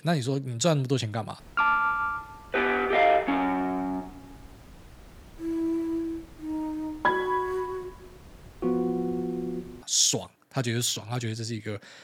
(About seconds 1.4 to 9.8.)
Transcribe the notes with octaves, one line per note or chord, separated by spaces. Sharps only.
A5 D6 F6
B3 G4 B4
G4 A4 D#5 F5
F#3 C#4
E4
D#4
F#4 B5 G#6
F3 B3 F4 F#4